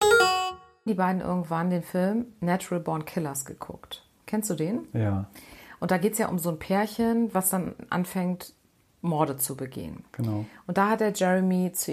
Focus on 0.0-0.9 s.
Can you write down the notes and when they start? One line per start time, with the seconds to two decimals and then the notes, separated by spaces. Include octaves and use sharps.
0.02 G#4
0.11 A#4
0.20 F#4